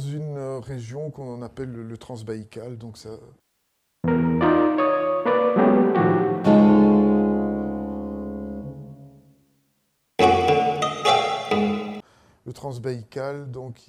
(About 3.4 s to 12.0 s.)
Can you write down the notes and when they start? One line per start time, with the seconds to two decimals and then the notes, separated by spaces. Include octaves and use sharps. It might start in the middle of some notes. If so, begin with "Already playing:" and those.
4.04 E2 A#4
4.41 D#4 F4 D5
4.78 C#5 D#6
5.26 A#3 B4 D5
5.56 F#3 G#3 A3 B3 C#4 G4
5.95 A2 D#3 F3 F#4 G4
6.44 D2 C#3 G#3 D#4 F4 A4
10.19 F2 A2 C#4 F#4 D6
10.48 D3
10.82 D#5
11.05 G#4 C#5 D5 E5 F5 G5
11.51 G#2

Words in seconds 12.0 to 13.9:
le Transbaïkal, donc